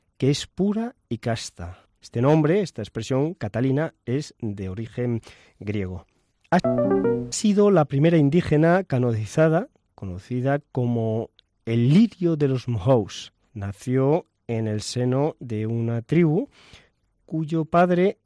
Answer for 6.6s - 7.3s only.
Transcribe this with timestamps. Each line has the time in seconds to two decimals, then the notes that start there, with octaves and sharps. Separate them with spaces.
6.64 B2 E5
6.78 D5
6.84 G3 C#4
6.91 G4
7.04 B2 A#4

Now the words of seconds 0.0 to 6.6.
que es pura y casta. Este nombre, esta expresión Catalina, es de origen griego. Ha